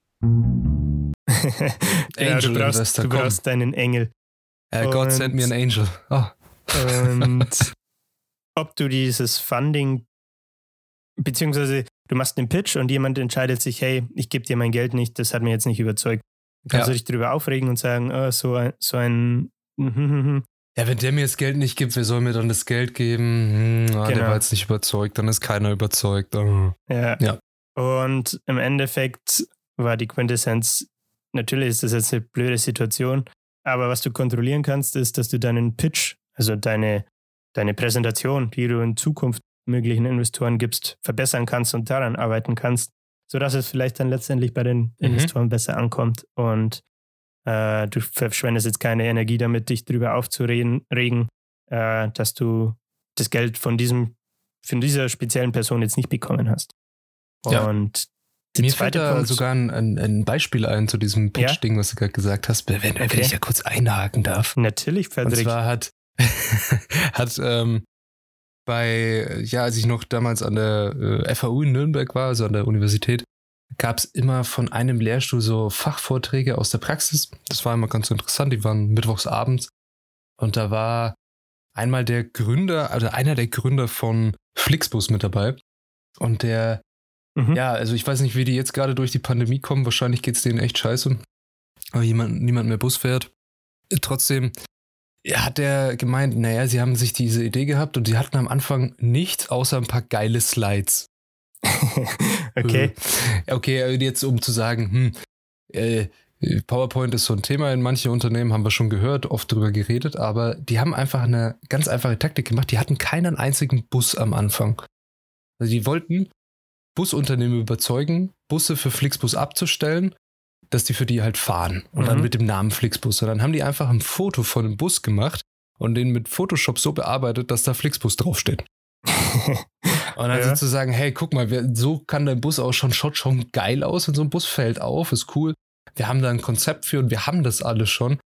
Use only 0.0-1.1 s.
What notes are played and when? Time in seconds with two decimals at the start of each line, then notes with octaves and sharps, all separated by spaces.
0.23 A#2
0.44 B1
0.65 D2